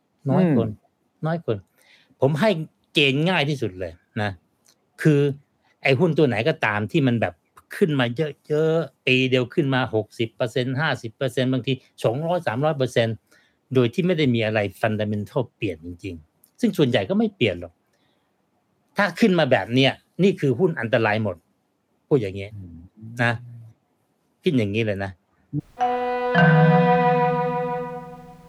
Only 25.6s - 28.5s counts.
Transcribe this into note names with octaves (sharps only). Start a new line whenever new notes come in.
B3 F#5
D#3 F3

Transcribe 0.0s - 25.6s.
น้อยคนน้อยคนผมให้เกณฑ์ง่ายที่สุดเลยนะคือไอ้หุ้นตัวไหนก็ตามที่มันแบบขึ้นมาเยอะๆปีเดียวขึ้นมาหกสิบเปอร์เซ็นห้าสิบเปอร์เซ็นบางทีสองร้อยสามร้อยเปอร์เซ็น โดยที่ไม่ได้มีอะไรฟันดัมเ n นทัลเปลี่ยนจริง ๆ ซึ่งส่วนใหญ่ก็ไม่เปลี่ยนหรอก ถ้าขึ้นมาแบบเนี้ยนี่คือหุ้นอันตรายหมดพูดอย่างเงี้ยนะคิดอย่างนี้เลยนะอืม